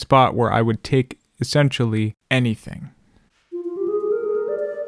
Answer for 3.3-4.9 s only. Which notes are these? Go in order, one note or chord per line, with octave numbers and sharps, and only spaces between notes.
F4
F4
G4
G#4
G#4
A#4
G#4
A#4
D5
D5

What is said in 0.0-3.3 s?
spot where I would take essentially anything.